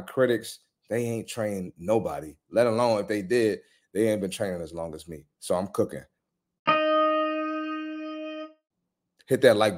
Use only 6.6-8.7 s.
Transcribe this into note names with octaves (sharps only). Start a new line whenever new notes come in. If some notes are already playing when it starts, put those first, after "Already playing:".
D#4 D#5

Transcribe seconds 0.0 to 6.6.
critics, they ain't trained nobody. Let alone if they did, they ain't been training as long as me. So I'm cooking.